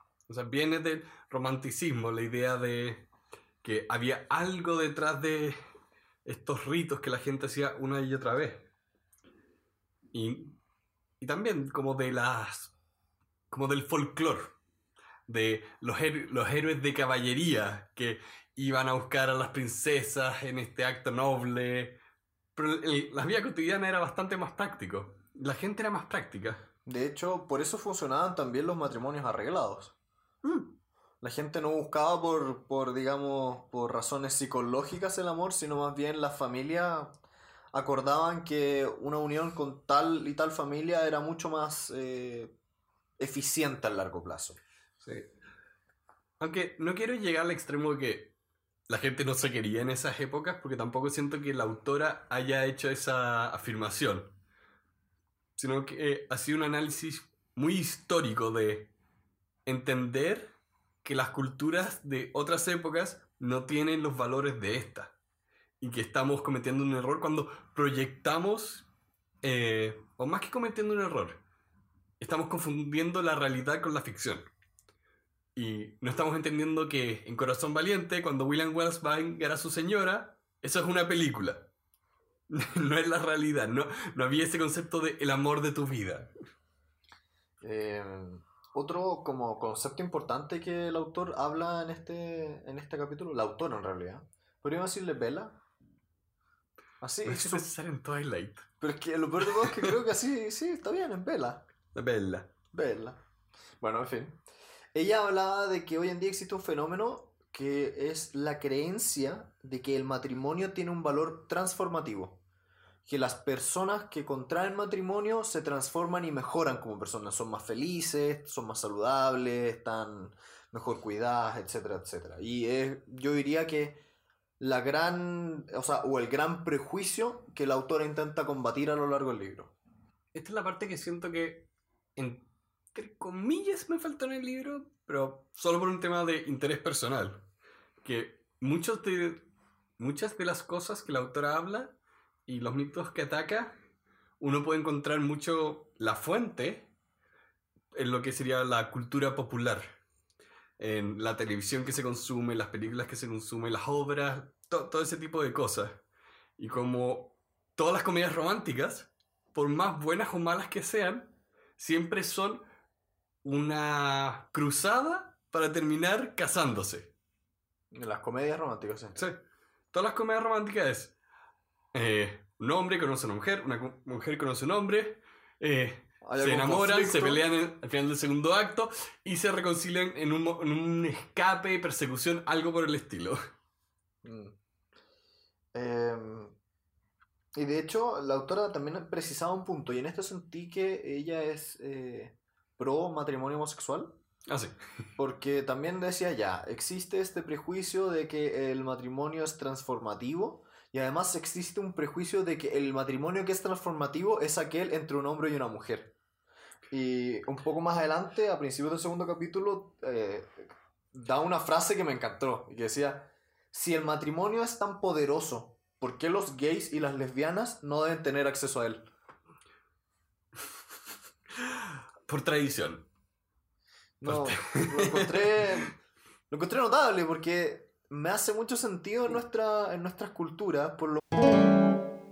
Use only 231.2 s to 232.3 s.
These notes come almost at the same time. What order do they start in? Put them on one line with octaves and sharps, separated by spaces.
E3 A#3 C#4 A3 G3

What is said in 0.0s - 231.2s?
O sea, viene del romanticismo, la idea de que había algo detrás de estos ritos que la gente hacía una y otra vez. Y, y también como de las... como del folclore. De los, héroes de caballería que iban a buscar a las princesas en este acto noble. Pero el- la vida cotidiana era bastante más práctico. La gente era más práctica. De hecho, por eso funcionaban también los matrimonios arreglados. La gente no buscaba por, por, digamos, por razones psicológicas el amor, sino más bien las familias acordaban que una unión con tal y tal familia era mucho más eh, eficiente a largo plazo. Sí. Aunque no quiero llegar al extremo de que la gente no se quería en esas épocas, porque tampoco siento que la autora haya hecho esa afirmación, sino que eh, ha sido un análisis muy histórico de entender que las culturas de otras épocas no tienen los valores de esta, y que estamos cometiendo un error cuando proyectamos, eh, o más que cometiendo un error, estamos confundiendo la realidad con la ficción. Y no estamos entendiendo que en Corazón Valiente, cuando William Wells va a vengar a su señora, eso es una película. No es la realidad, no, no había ese concepto de el amor de tu vida. Eh, otro como concepto importante que el autor habla en este, en este capítulo, la autora en realidad, podríamos decirle Bella. Así, Me hace su- pensar en Twilight. pero es que lo peor de todo es que creo que así, sí, está bien, en Bella. La bella. Bella. Bueno, en fin. Ella hablaba de que hoy en día existe un fenómeno que es la creencia de que el matrimonio tiene un valor transformativo. Que las personas que contraen matrimonio se transforman y mejoran como personas. Son más felices, son más saludables, están mejor cuidadas, etcétera, etcétera. Y es, yo diría que la gran, o sea, o el gran prejuicio que la autora intenta combatir a lo largo del libro. Esta es la parte que siento que, entre comillas, me faltó en el libro, pero solo por un tema de interés personal. Que muchos de, muchas de las cosas que la autora habla y los mitos que ataca, uno puede encontrar mucho la fuente en lo que sería la cultura popular. En la televisión que se consume, las películas que se consumen, las obras, to- todo ese tipo de cosas. Y como todas las comedias románticas, por más buenas o malas que sean, siempre son una cruzada para terminar casándose. En las comedias románticas, sí. Sí. Todas las comedias románticas es eh, un hombre conoce a una mujer, una mujer conoce a un hombre, eh, se enamoran, se pelean en- al final del segundo acto y se reconcilian en un, en un escape, persecución, algo por el estilo. Mm. Em, y de hecho, la autora también precisaba un punto, y en esto sentí que ella es eh, pro matrimonio homosexual, Así. porque también decía ya, existe este prejuicio de que el matrimonio es transformativo, y además existe un prejuicio de que el matrimonio que es transformativo es aquel entre un hombre y una mujer. Y un poco más adelante, a principios del segundo capítulo, eh, da una frase que me encantó, y que decía, si el matrimonio es tan poderoso ¿por qué los gays y las lesbianas no deben tener acceso a él? Por tradición. No, lo encontré, lo encontré notable porque me hace mucho sentido en, nuestra, en nuestras culturas, por lo